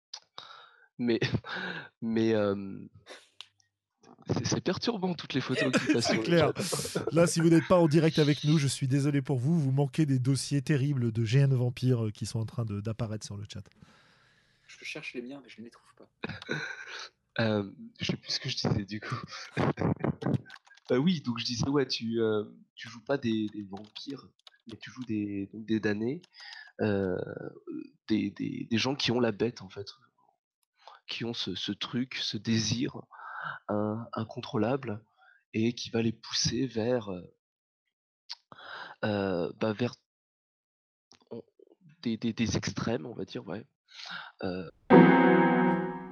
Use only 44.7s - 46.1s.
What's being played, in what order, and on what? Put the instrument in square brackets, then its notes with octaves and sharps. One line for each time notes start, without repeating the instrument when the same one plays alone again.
[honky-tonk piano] E3 F#3 B3 C4